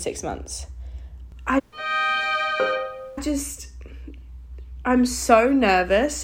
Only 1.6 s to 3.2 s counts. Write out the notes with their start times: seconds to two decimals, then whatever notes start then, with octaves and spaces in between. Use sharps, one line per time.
1.77 D#5 G5
2.60 C5